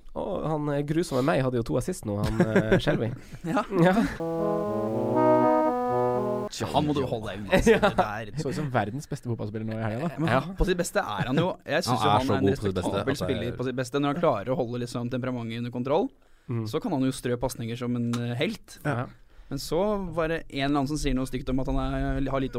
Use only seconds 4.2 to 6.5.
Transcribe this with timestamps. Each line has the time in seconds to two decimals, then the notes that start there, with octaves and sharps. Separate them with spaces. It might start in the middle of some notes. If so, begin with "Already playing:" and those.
Already playing: E3
4.38 G#3
4.65 A2
4.90 B2
5.15 D#4
5.40 B3
5.64 B3
5.89 B2
6.14 G#3